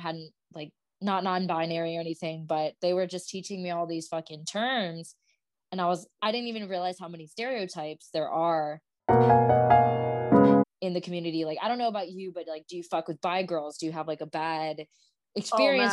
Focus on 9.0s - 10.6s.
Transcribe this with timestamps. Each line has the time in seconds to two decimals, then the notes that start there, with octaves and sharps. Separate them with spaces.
9.09 B2 A#3 F#5 A#5
9.29 F5 G#5
9.49 D#5 F#5
9.70 F5 G#5
10.32 C#3 G#3 B3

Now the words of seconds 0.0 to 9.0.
hadn't like not non-binary or anything, but they were just teaching me all these fucking terms. And I was I didn't even realize how many stereotypes there are